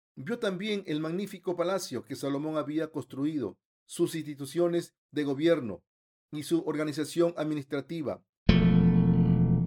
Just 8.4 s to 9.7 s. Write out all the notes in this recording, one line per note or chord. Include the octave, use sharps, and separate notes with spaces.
E1 F3 A3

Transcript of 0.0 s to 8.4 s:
vio también el magnífico palacio que Salomón había construido, sus instituciones de gobierno y su organización administrativa.